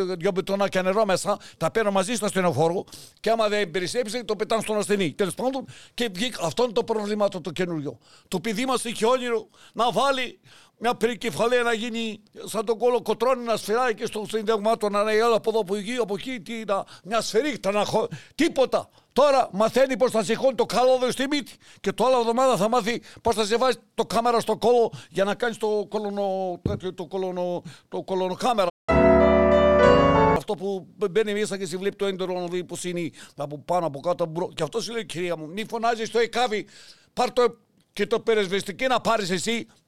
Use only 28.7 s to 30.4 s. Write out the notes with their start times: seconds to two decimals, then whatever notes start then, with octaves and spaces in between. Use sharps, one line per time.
28.88 D2 C#3 F#3 B3 E5
29.20 D5
29.51 D5
29.79 B4
29.83 F#1 E2 C#3 C#5
30.15 A4